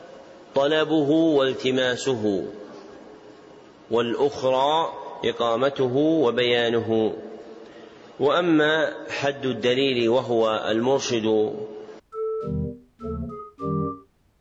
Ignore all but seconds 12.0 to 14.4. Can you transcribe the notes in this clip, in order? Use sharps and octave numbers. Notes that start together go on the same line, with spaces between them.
A4
E2 C3 D#3 G3
D#2 C#3 F3 A3 A4
G#4
F#2 D#3 G3 G4